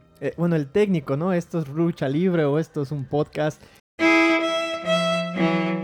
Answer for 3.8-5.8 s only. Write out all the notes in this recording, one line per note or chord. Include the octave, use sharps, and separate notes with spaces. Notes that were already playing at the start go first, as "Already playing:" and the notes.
E4 G#4
E5
F3 E5
E3 F#3